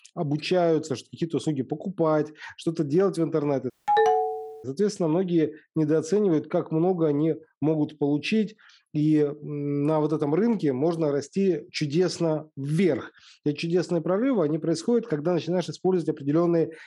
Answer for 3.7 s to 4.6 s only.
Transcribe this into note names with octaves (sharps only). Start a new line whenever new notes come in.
G#5
A4
F#5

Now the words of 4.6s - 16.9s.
Соответственно, многие недооценивают, как много они могут получить и на вот этом рынке можно расти чудесно вверх. И чудесные прорывы, они происходят, когда начинаешь использовать определенные